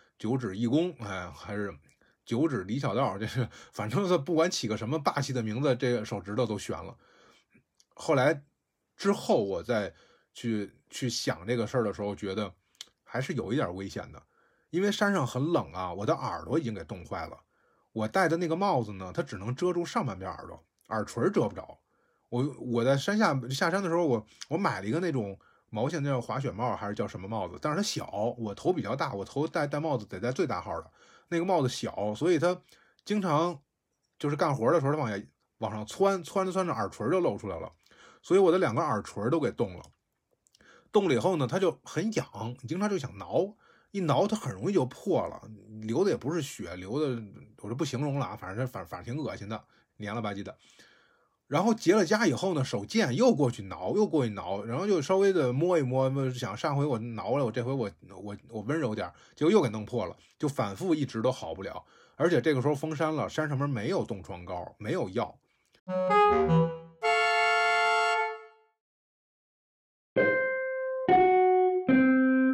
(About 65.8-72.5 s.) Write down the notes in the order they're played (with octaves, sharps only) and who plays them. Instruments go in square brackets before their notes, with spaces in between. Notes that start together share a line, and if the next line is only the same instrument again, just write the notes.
[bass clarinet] F#3
G#4
D#2
E3
[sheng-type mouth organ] A4 F5 C#6
[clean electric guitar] C5
F#4
C4